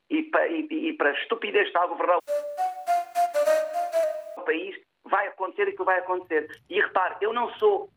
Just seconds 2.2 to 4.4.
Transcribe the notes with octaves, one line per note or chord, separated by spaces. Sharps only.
D5
F#5
F5
F5
D5
D#5
F5
E5
D#5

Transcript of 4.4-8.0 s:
o país, vai acontecer aquilo que vai acontecer. E repare, eu não sou,